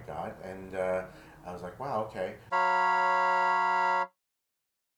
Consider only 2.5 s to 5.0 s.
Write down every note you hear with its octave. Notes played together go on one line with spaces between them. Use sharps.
F#3 C#5 F5 B5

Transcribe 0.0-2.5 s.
I got, and uh, I was like, wow, okay.